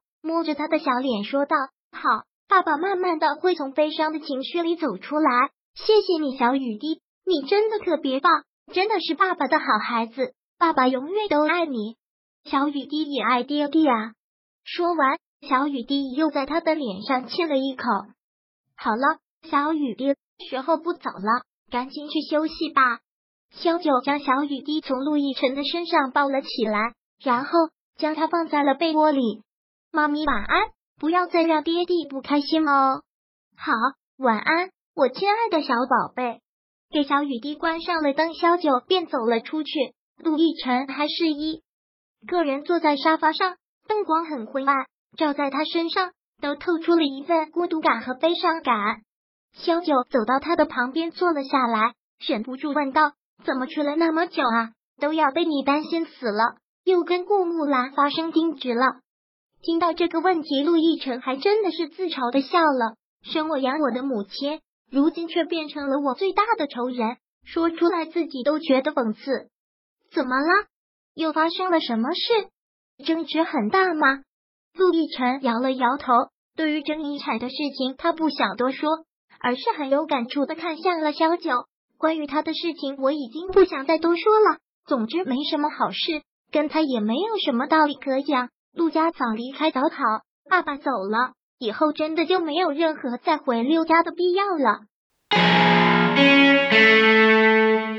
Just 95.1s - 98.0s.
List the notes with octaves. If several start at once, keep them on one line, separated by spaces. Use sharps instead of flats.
F3 G#4
C#4
A3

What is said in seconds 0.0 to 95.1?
摸着他的小脸说道：“好，爸爸慢慢的会从悲伤的情绪里走出来。谢谢你，小雨滴，你真的特别棒，真的是爸爸的好孩子，爸爸永远都爱你。小雨滴也爱爹爹啊。”说完，小雨滴又在他的脸上亲了一口。好了，小雨滴，时候不早了，赶紧去休息吧。萧九将小雨滴从陆亦辰的身上抱了起来，然后将他放在了被窝里。妈咪晚安，不要再让爹地不开心哦。好，晚安，我亲爱的小宝贝。给小雨滴关上了灯，萧九便走了出去。陆亦辰还是一个人坐在沙发上，灯光很昏暗，照在他身上都透出了一份孤独感和悲伤感。萧九走到他的旁边坐了下来，忍不住问道。怎么去了那么久啊？都要被你担心死了，又跟顾木兰发生争执了。听到这个问题，陆亦辰还真的是自嘲的笑了。生我养我的母亲，如今却变成了我最大的仇人，说出来自己都觉得讽刺。怎么了？又发生了什么事？争执很大吗？陆亦辰摇了摇头，对于争遗产的事情，他不想多说，而是很有感触的看向了萧九。关于他的事情，我已经不想再多说了。总之，没什么好事，跟他也没有什么道理可讲。陆家早离开早好，爸爸走了以后，真的就没有任何再回陆家的必要了。